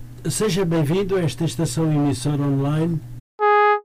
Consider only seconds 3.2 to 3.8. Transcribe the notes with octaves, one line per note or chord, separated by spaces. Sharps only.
G#4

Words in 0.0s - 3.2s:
seja bem-vindo a esta estação emissora online.